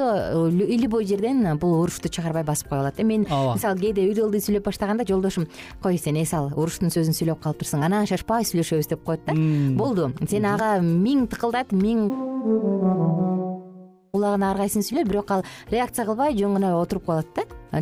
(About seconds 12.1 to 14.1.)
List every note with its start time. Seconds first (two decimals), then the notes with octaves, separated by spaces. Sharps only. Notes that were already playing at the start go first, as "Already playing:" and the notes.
Already playing: C4
12.43 A3
12.61 G3
12.79 F#3
12.96 E3
13.15 F#3